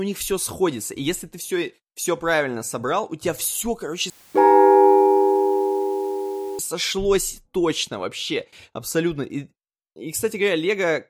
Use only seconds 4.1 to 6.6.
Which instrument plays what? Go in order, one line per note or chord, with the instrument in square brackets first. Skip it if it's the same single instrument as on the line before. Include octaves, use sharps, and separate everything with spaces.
[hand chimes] D#4 G4 B4 G#5 A#5